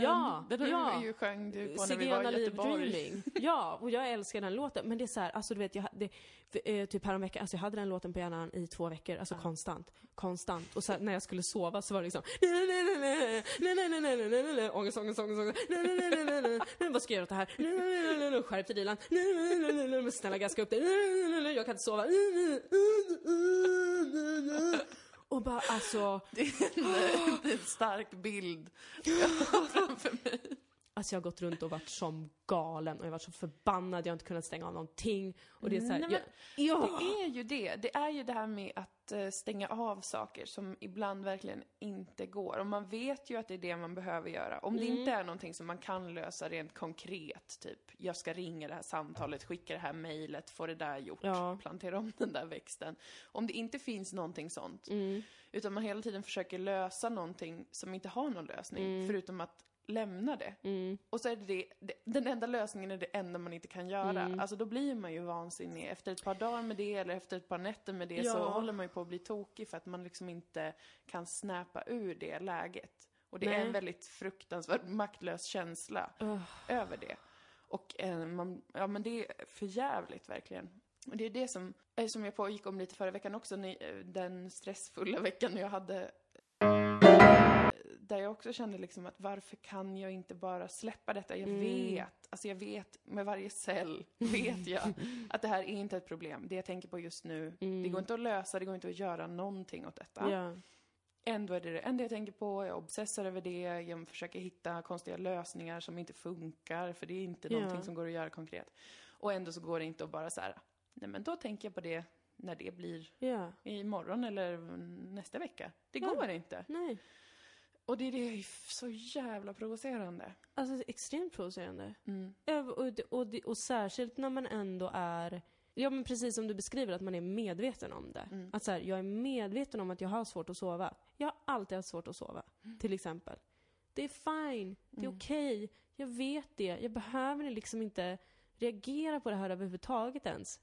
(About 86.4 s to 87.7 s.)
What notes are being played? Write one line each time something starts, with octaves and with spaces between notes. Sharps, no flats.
G#2
F#3 G#3 E4 F4 G4 D5
D#1 C#2 A2 D#5 F5 B6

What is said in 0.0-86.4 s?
Ja, Den har ja. ju sjöng du på när vi var i Live Göteborg. Dreaming. Ja, och jag älskar den låten. Men det är så här, alltså du vet, jag, det, för, eh, typ häromveckan, alltså jag hade den låten på hjärnan i två veckor, alltså konstant. Konstant. Och så här, när jag skulle sova så var det liksom Ångest, ångest, ångest, ångest. Vad ska jag göra åt det här? Skärp dig Dilan. Snälla gaska upp dig. Jag kan inte sova. Och bara alltså, Det är en, en stark bild framför mig. Alltså jag har gått runt och varit som galen och jag har varit så förbannad, jag har inte kunnat stänga av någonting. Och det är såhär, Nej, jag, men ja. Det är ju det. Det är ju det här med att eh, stänga av saker som ibland verkligen inte går. Och man vet ju att det är det man behöver göra. Om det Mm. inte är någonting som man kan lösa rent konkret, typ jag ska ringa det här samtalet, skicka det här mejlet, få det där gjort, Ja. plantera om den där växten. Om det inte finns någonting sånt, Mm. utan man hela tiden försöker lösa någonting som inte har någon lösning, Mm. förutom att lämna det. Mm. Och så är det, det, det den enda lösningen är det enda man inte kan göra. Mm. Alltså då blir man ju vansinnig. Efter ett par dagar med det eller efter ett par nätter med det Ja. så håller man ju på att bli tokig för att man liksom inte kan snäpa ur det läget. Och det är Nej. en väldigt fruktansvärt maktlös känsla över det. Och eh, man, ja men det är för jävligt verkligen. Och det är det som, eh, som jag pågick om lite förra veckan också, eh, den stressfulla veckan jag hade,